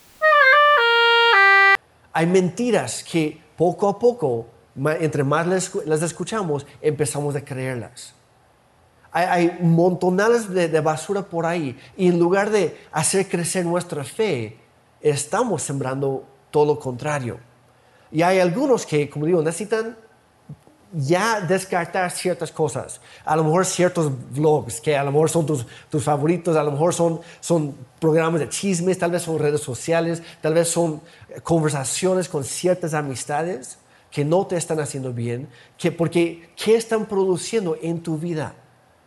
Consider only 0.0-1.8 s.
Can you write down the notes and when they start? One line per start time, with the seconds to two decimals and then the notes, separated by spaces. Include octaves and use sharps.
0.23 D#5
0.33 D5
0.43 C5
0.53 D5
0.78 A#4
1.33 G4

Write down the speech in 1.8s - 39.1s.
Hay mentiras que poco a poco, entre más las escuchamos, empezamos a creerlas. Hay, montonales de, de, basura por ahí y en lugar de hacer crecer nuestra fe, estamos sembrando todo lo contrario. Y hay algunos que, como digo, necesitan ya descartar ciertas cosas. A lo mejor ciertos vlogs que a lo mejor son tus, tus, favoritos, a lo mejor son, son programas de chismes, tal vez son redes sociales, tal vez son conversaciones con ciertas amistades que no te están haciendo bien, que, porque ¿qué están produciendo en tu vida?